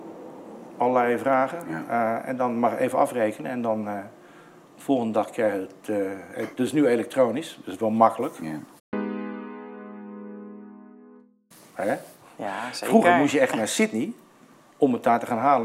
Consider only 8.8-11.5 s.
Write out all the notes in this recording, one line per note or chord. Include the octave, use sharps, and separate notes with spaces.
G#3 B3 D#4 G4 B4